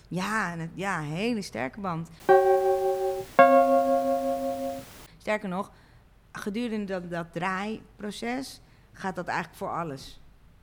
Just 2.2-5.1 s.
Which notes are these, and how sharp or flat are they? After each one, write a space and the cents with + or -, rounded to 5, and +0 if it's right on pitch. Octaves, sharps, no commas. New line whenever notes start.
F#4 +45 C#5 -15 G5 +0
C4 -5 C#5 -25 F5 +0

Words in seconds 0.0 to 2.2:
Ja, en het- ja, een hele sterke band.